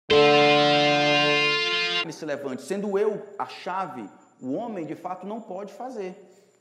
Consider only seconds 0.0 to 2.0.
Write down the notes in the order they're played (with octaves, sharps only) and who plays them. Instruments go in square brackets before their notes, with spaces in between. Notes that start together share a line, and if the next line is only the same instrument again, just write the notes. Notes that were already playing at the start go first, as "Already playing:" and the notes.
[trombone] D3 [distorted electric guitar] F4 C5 [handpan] A4